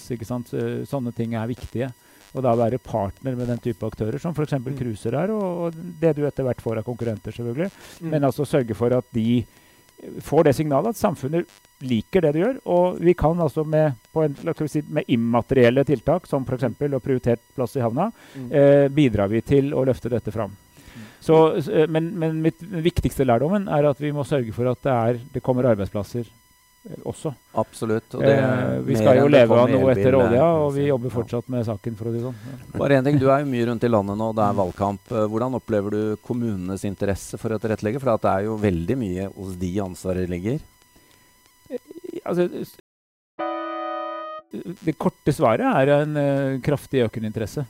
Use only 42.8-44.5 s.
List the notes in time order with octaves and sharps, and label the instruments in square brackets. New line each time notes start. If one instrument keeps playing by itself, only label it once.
[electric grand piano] E4 D5 F#5 [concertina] D#5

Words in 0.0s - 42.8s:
ikke sant? Sånne ting er viktige. Og da være partner med den type aktører, som f.eks. Mm. cruiser er, og, og, det du etter hvert får av konkurrenter, selvfølgelig. Mm. Men altså sørge for at de får det signalet at samfunnet liker det du gjør. Og vi kan altså med, en, si, med immaterielle tiltak, som f.eks. å prioritert plass i havna, mm. eh, bidrar vi til å løfte dette fram. Mm. Så, eh, men, men mitt viktigste lærdommen er at vi må sørge for at det, er, det kommer arbeidsplasser også. Absolutt. Eh, vi skal jo leve av noe etter olja, og vi jobber fortsatt med saken. for å si sånn. Ja. Bare en ting, Du er jo mye rundt i landet nå, det er valgkamp. Eh, hvordan opplever du kommunenes interesse for å tilrettelegge? For det er jo veldig mye hos de ansvaret ligger altså,